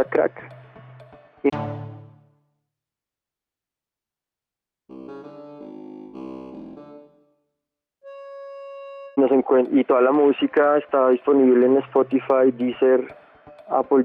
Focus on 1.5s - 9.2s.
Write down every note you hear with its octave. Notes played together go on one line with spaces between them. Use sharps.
A2 D3
C2
C#3
D3
G#1
C2
F1
D3
C#5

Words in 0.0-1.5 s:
Crack. Y,